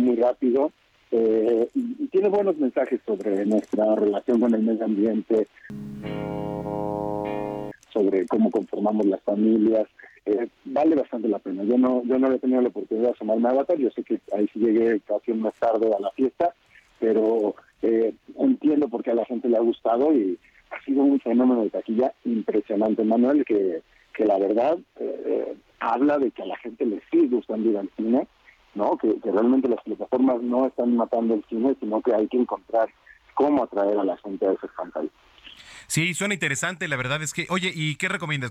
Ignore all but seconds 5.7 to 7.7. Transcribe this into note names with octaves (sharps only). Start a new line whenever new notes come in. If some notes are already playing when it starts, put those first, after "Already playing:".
Already playing: D#2 C#3 G#3 D#4
F2 G#2 C#3 F3 A#3
G#2
C#3 A#3 F4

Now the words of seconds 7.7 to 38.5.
sobre cómo conformamos las familias. Eh, vale bastante la pena. Yo no yo no he tenido la oportunidad de asomarme a Avatar, yo sé que ahí sí llegué casi más tarde a la fiesta, pero eh, entiendo por qué a la gente le ha gustado y ha sido un fenómeno de taquilla impresionante, Manuel, que, que la verdad eh, habla de que a la gente le sigue gustando ir al cine, ¿no? Que, que realmente las plataformas no están matando el cine, sino que hay que encontrar cómo atraer a la gente a esas pantallas. Sí, suena interesante, la verdad es que, oye, ¿y qué recomiendas?